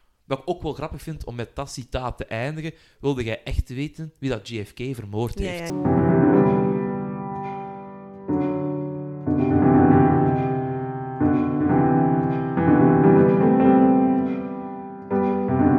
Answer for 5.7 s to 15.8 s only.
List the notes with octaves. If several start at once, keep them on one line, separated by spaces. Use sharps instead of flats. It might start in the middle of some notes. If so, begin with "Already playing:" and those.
Already playing: D3 F#3
C3 E3
C3 E3
C3 E3
D3 F#3
G3 B3
D3 F#3
B2 D3
C3
B2 D3
C3 E3
B2 D3
C3
C3
B2 D3
D3
C3 E3
E3
B2 D3
C3
E3 G3
G3 B3
A3 C4
C4
G3 B3
G3 B3
C3
B2 D3